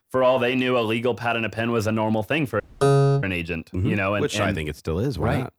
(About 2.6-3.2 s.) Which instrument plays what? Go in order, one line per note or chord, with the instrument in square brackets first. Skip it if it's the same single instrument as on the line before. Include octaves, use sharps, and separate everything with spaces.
[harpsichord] C#3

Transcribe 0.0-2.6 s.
For all they knew, a legal pad and a pen was a normal thing for